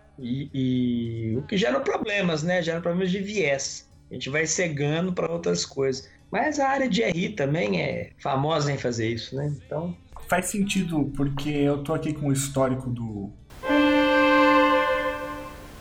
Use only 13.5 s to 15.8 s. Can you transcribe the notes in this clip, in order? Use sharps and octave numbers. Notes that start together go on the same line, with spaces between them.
D4 C5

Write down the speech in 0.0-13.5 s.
E, e o que gera problemas, né? Gera problemas de viés. A gente vai cegando para outras coisas. Mas a área de RI também é famosa em fazer isso, né? Então. Faz sentido, porque eu tô aqui com o histórico do,